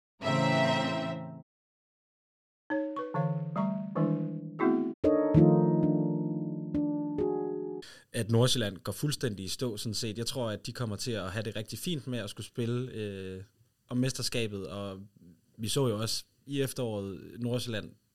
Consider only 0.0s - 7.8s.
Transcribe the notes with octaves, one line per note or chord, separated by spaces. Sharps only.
A2 C#3 E3 C4 E5 A#5
D#4 C#5
B4 C#6
D3 E3 C#5 F5
G3 A3 E5 A#5 C#6
D#3 E3 G3 G#3 D4 E4
A3 B3 C4 E4 F#4 G#4
D4 D#4 A4 A#4 C#5 D#5
D#3 F3 A3 D#4 F4
D4
D4
F#4 G#4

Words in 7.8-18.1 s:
at Nordsjælland går fuldstændig i stå, sådan set. Jeg tror, at de kommer til at have det rigtig fint med at skulle spille øh, om mesterskabet, og vi så jo også i efteråret Nordsjælland,